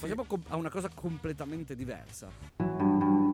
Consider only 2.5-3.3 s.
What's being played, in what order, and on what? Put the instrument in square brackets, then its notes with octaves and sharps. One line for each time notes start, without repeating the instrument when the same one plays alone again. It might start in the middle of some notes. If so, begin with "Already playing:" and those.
[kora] E3 [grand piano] F#3
[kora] G2
G2